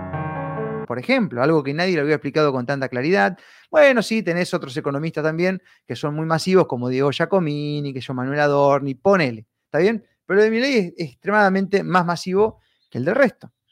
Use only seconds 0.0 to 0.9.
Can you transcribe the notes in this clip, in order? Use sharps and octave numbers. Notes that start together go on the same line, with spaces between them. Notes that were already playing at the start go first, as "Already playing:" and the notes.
Already playing: F#2 D#3 C#4
D#3
C#4
A3